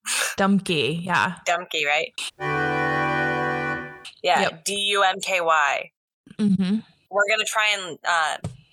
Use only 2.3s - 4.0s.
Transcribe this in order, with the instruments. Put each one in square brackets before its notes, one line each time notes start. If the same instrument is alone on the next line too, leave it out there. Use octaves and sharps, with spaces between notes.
[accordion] E2 D3 F#4 B4 D5 G5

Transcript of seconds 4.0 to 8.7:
Yeah. D U M K Y. Mm-hmm. We're gonna try and uh,